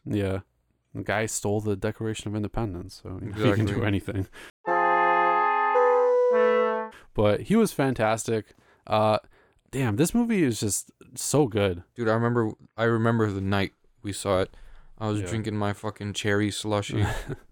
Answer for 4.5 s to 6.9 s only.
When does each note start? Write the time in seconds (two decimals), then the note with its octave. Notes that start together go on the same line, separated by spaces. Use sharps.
4.67 F3 C4 G#4 A5
5.75 B4
6.33 A3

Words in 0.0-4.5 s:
Yeah. The guy stole the Declaration of Independence, so he can do anything.